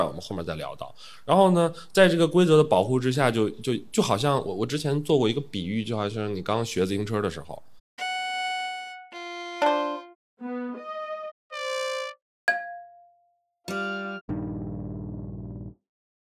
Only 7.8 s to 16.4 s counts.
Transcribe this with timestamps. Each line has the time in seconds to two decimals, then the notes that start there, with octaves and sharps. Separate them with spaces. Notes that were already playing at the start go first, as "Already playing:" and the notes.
7.98 F#5
9.12 F4
9.62 D4 C5
10.42 B3
10.77 D#5
11.52 C5 D5
12.48 F5 G#6
13.68 G3 F4 D5 F6
14.29 A#1 G2 D#3